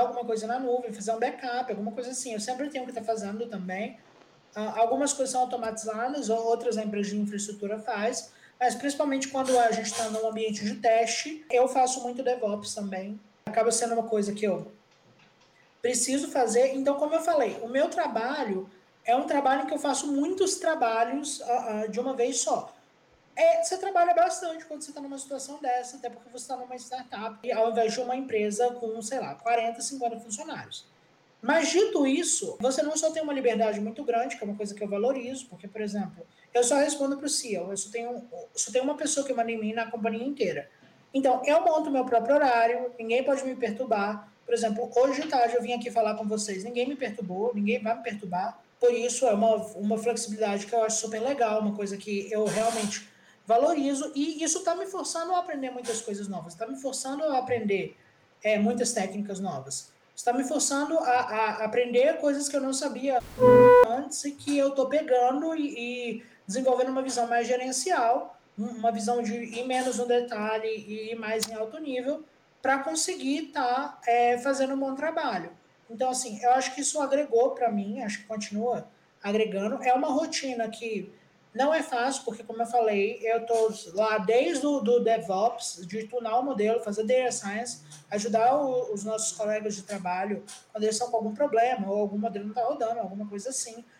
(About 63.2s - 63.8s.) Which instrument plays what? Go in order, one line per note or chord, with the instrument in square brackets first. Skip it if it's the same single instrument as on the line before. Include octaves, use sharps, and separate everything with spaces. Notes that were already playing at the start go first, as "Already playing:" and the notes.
[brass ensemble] B2 A3 C4 B4